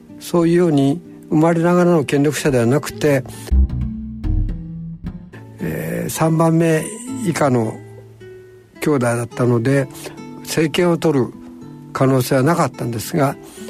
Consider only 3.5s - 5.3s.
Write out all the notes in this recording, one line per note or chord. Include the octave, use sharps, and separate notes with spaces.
C2 F2
B1
A3
D#1 G#2
E3
F3 G#3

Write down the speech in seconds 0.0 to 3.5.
そういうように生まれながらの権力者ではなくて、